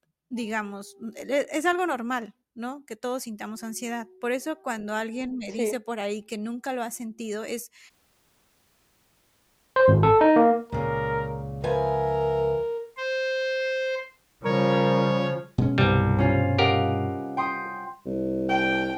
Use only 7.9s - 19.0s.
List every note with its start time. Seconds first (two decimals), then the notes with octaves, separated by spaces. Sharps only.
9.76 C5
9.88 G#1
10.03 A4
10.21 D#4
10.36 A#3
10.72 C#2 A#2 C#3 A#4
11.64 F3 A#4 B4 E5 G#5
12.97 C5
14.45 C#3 F3 G3 A#4 C#5
15.58 B2 G#3 C#4
15.78 C2 G2 B2 G3
16.18 C#4 F4
16.59 G4 A#4 D#5 F5 F#5
17.37 G5 C6 D#6
18.06 C2
18.49 G5